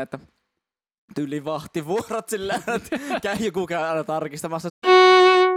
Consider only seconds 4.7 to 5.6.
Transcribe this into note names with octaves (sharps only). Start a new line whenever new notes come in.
F#4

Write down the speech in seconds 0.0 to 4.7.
että tyyli vahtivuorot sillä, että käy, joku käy aina tarkistamassa